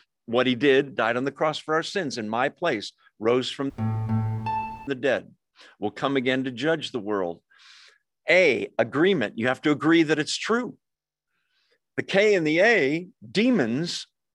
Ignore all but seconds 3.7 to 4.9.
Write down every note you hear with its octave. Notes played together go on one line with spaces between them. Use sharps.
A2
A2
A5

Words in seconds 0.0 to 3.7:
What he did, died on the cross for our sins in my place, rose from